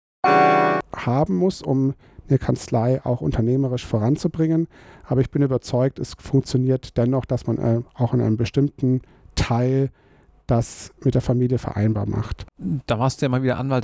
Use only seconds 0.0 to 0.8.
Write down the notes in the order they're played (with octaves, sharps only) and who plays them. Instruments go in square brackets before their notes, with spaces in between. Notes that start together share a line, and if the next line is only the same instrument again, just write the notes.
[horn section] C#3 E3 G3 D4 F#4 [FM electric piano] F#5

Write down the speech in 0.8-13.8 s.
haben muss, um eine Kanzlei auch unternehmerisch voranzubringen. Aber ich bin überzeugt, es funktioniert dennoch, dass man äh, auch in einem bestimmten Teil das mit der Familie vereinbar macht. Da warst du ja mal wieder Anwalt